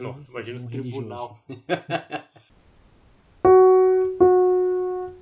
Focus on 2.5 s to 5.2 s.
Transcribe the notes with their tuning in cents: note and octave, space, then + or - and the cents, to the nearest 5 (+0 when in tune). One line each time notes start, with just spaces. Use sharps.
F#4 +10
F#4 -25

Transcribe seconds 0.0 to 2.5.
Nossa, imagina um religioso. tribunal.